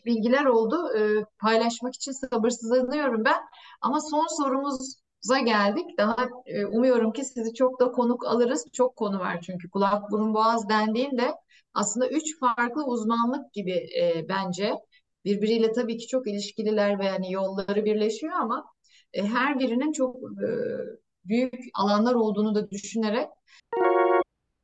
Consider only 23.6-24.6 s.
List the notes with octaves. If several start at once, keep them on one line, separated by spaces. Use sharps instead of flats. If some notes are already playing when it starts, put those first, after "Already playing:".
F4 F#4 A#4 C#5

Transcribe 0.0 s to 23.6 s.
bilgiler oldu. E, paylaşmak için sabırsızlanıyorum ben. Ama son sorumuza geldik. Daha e, umuyorum ki sizi çok da konuk alırız. Çok konu var çünkü kulak burun boğaz dendiğinde aslında üç farklı uzmanlık gibi e, bence birbiriyle tabii ki çok ilişkililer ve yani yolları birleşiyor ama e, her birinin çok e, büyük alanlar olduğunu da düşünerek